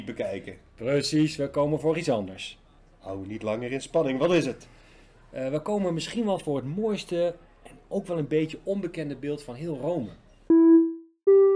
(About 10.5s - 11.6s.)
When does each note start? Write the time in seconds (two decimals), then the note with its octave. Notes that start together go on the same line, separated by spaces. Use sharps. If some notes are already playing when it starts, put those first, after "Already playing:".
Already playing: E4
11.27 G4